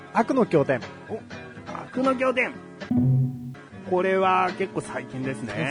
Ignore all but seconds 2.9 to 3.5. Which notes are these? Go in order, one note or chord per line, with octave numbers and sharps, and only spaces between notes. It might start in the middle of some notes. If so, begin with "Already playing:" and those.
B3
A2
C3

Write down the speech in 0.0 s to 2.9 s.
悪の経典。悪の経典